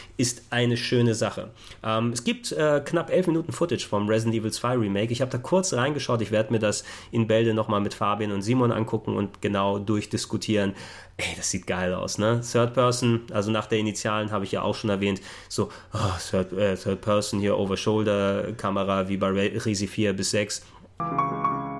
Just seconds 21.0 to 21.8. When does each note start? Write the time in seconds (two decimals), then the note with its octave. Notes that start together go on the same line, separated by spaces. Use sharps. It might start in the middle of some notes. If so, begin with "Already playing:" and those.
Already playing: C#2 E3 D6
21.11 C#3
21.18 C#6
21.31 G#3
21.44 C#6
21.52 C#3